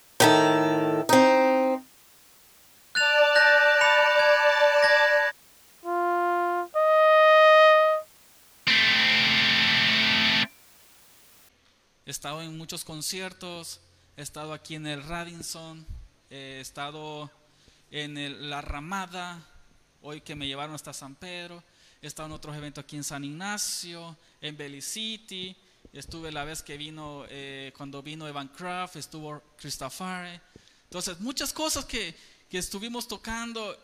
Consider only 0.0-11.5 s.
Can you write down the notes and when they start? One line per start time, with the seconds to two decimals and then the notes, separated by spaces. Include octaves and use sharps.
0.20 A2 D#3 A4
1.09 C4 D#4
2.95 D5 A5 F#6 A6 F7
3.35 F#6 G6 A#6
3.81 B5 C#7 F7
4.19 G#6
4.82 G#6 A#6
5.85 F4
6.76 D#5
8.68 A3 C4